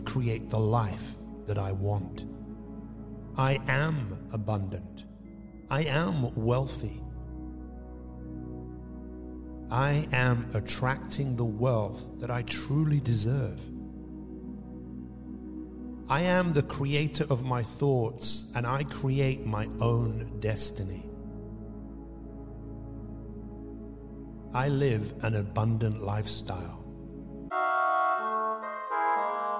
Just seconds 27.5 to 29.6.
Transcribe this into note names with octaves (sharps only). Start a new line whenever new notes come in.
D#4 F#4 E5 F5
A3
C5 D#5
E4 G#4 A#4 C5
G#3 A#3